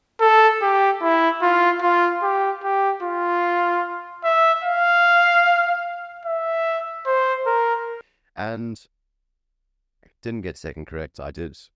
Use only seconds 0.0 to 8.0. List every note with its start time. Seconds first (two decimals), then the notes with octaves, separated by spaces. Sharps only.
0.20 A4
0.62 G4
1.02 E4
1.42 F4
1.82 F4
2.22 G4
2.63 G4
3.03 F4
4.24 E5
4.65 F5
6.26 E5
7.06 C5
7.46 A#4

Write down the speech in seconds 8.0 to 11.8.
And didn't get second correct. I did